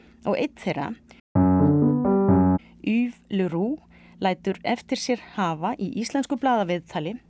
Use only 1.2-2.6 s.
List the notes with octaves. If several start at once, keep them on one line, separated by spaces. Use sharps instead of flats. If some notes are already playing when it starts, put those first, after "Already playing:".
F#2
D3
B3
G3
F#2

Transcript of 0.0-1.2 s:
og eitt þeirra,